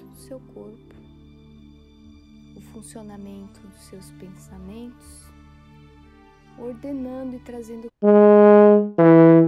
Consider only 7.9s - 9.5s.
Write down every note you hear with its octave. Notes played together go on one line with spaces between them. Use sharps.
G#3
E3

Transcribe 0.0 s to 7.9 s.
do seu corpo, o funcionamento dos seus pensamentos, ordenando e trazendo